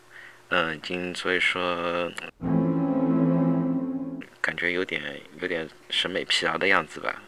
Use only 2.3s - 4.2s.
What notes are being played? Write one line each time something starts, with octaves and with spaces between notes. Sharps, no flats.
E3 F3 A3 C4 C#4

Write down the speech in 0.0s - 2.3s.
嗯，已经所以说